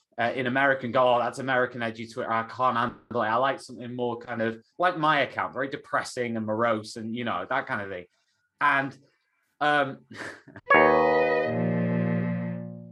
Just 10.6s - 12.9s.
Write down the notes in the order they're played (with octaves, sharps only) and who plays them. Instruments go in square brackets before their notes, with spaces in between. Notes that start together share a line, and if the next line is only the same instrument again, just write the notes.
[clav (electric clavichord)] D#2 C#5 [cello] B4 D#5
[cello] A#2 F3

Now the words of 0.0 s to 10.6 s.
uh, in American go, oh, that's American edu Twitter. I can't handle it. I like something more kind of like my account, very depressing and morose and, you know, that kind of thing. And, um,